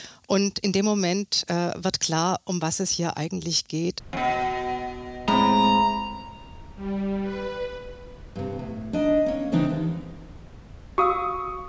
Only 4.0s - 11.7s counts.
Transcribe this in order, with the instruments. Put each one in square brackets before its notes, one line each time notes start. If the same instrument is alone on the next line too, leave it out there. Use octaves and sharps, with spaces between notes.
[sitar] F2 B2
[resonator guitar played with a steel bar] A2 [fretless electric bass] G#3 C4 [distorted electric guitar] A#5
[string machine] G3
B4
[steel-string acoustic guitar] G2 C3
A2
D4 D#4 D#5
A#3 C#4
C#3 E3 C4 D4 D#4
D#2
[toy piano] F#4 F5 E6 [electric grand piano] C#6 D#6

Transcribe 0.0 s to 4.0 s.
und in dem Moment äh, wird klar, um was es hier eigentlich geht.